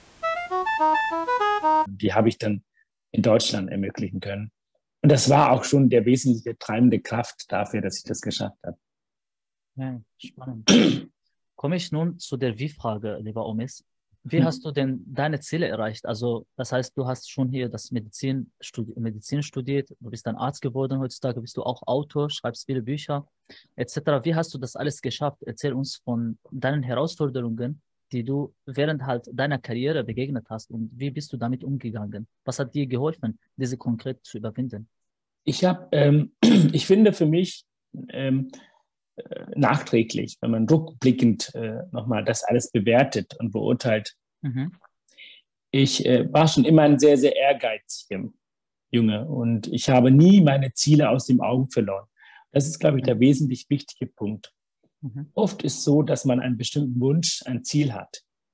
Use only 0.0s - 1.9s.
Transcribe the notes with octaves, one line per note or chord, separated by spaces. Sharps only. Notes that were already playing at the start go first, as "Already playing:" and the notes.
E5
F5
F#4
A5
D#4
A5
E4
B4
G#4
D#4